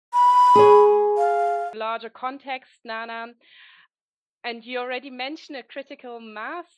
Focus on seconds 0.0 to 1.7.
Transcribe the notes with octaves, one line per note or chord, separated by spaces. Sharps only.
B5
G#4 C#5
F5